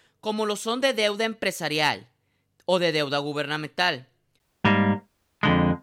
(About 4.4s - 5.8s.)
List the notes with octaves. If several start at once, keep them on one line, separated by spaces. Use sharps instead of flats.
G#2 G3 A#3
F2 D3 G#3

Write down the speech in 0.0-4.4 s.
como lo son de deuda empresarial o de deuda gubernamental.